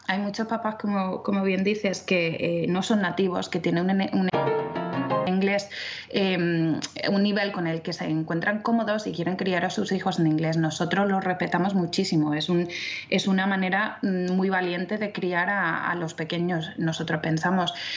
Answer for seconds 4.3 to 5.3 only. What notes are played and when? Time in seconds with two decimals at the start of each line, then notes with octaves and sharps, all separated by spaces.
4.33 C#3 G3 A#3 D#4 A#4 D5
4.46 A4 A#4
4.59 E2
4.75 F3 E4
4.93 C3 F#3 C#4
5.10 D#3 G#3 C5 C6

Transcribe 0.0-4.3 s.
Hay muchos papás, como, como bien dices, que eh, no son nativos, que tienen un,